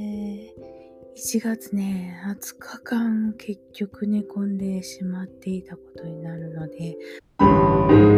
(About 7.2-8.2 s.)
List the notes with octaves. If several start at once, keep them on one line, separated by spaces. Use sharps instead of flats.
A1 G2 D3 B5
G#2 F3 G#3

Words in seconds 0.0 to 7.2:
1月ね、20日間結局寝込んでしまっていたことになるので、